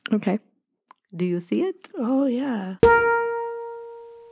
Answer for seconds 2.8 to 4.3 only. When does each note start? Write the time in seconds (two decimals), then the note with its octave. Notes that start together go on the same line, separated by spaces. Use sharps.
2.83 A#4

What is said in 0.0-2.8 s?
Okay, Do you see it? Oh yeah.